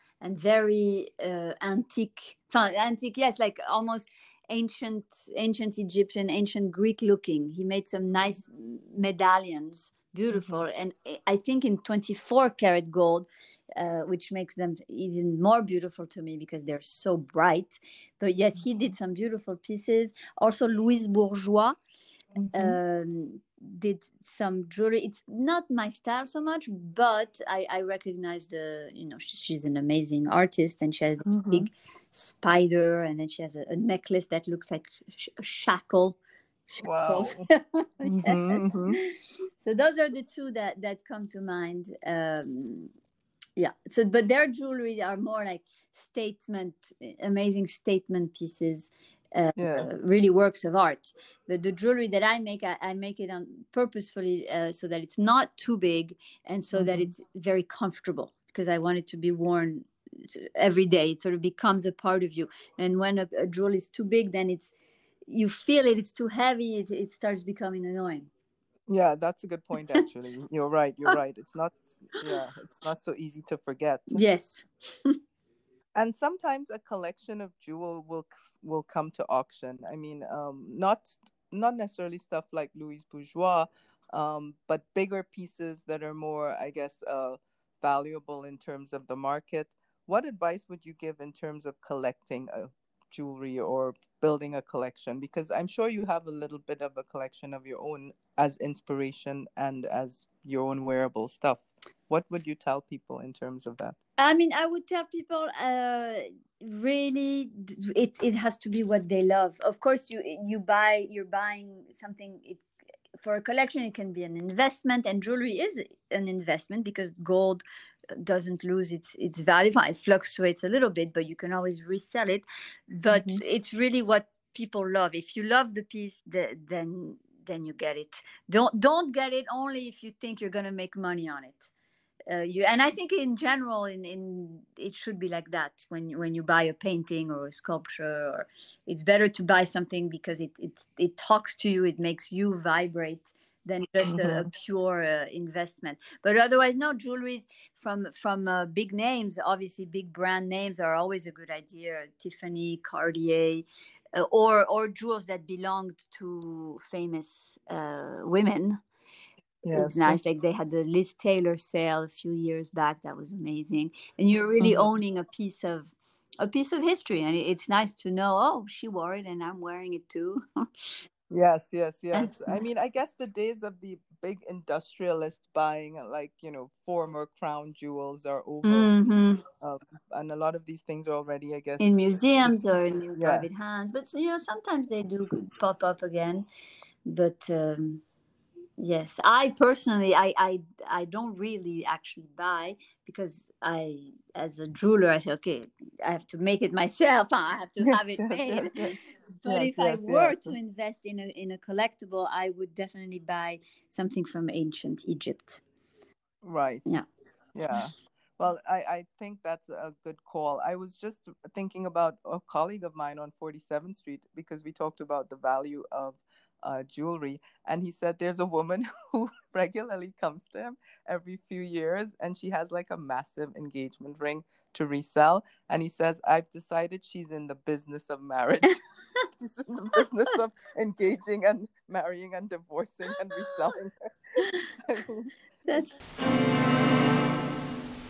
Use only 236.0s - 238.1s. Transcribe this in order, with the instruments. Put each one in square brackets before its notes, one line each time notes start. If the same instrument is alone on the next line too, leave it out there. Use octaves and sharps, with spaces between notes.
[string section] B2 D3 F3 A3 C4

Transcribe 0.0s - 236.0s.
and very uh, antique. Antique, yes, like almost ancient ancient Egyptian, ancient Greek looking. He made some nice medallions, beautiful, mm-hmm. and I think in 24 karat gold. Uh, which makes them even more beautiful to me because they're so bright. But yes, he did some beautiful pieces. Also, Louise Bourgeois mm-hmm. um, did some jewelry. It's not my style so much, but I, I recognize the, you know, she's an amazing artist and she has this mm-hmm. big spider and then she has a, a necklace that looks like a shackle. Wow. mm-hmm, mm-hmm. So those are the two that, that come to mind. Um, yeah. So, but their jewelry are more like statement, amazing statement pieces uh, yeah. really works of art. But the jewelry that I make, I, I make it on purposefully uh, so that it's not too big and so mm-hmm. that it's very comfortable because I want it to be worn every day. It sort of becomes a part of you. And when a, a jewel is too big, then it's you feel it. It's too heavy. It, it starts becoming annoying. Yeah, that's a good point. Actually, you're right. You're right. It's not. Yeah, it's not so easy to forget. Yes. and sometimes a collection of jewel will will come to auction i mean um, not not necessarily stuff like Louis bourgeois um, but bigger pieces that are more i guess uh, valuable in terms of the market what advice would you give in terms of collecting a jewelry or building a collection because i'm sure you have a little bit of a collection of your own as inspiration and as your own wearable stuff. What would you tell people in terms of that? I mean i would tell people uh, really it, it has to be what they love. Of course you you buy you're buying something it, for a collection it can be an investment and jewelry is an investment because gold doesn't lose its its value. It fluctuates a little bit but you can always resell it. But mm-hmm. it's really what people love. If you love the piece the, then then you get it. Don't don't get it only if you think you're going to make money on it. Uh, you and i think in general in, in it should be like that. When when you buy a painting or a sculpture or it's better to buy something because it it, it talks to you it makes you vibrate than just mm-hmm. a, a, pure uh, investment. But otherwise no jewelries from from uh, big names. Obviously big brand names are always a good idea. Tiffany cartier or or jewels that belonged to famous uh, women yes. was nice. Like they had the Liz Taylor sale a few years back. That was amazing. And you're really mm-hmm. owning a piece of a piece of history, and it's nice to know. Oh, she wore it, and I'm wearing it too. yes, yes, yes. I mean, I guess the days of the big industrialist buying, like you know, former crown jewels are over, mm-hmm. um, and a lot of these things are already, I guess, in museums or in yeah. private hands. But you know, sometimes they do pop up again. But um, yes i personally I, I i don't really actually buy because i as a jeweler i say okay i have to make it myself i have to have it made but yes, if yes, i were to invest in a in a collectible i would definitely buy something from ancient egypt right yeah yeah well I, I think that's a good call i was just thinking about a colleague of mine on 47th street because we talked about the value of uh, jewelry. And he said there's a woman who regularly comes to him every few years and she has like a massive engagement ring to resell. And he says, I've decided she's in the business of marriage. she's in the business of engaging and marrying and divorcing and reselling. That's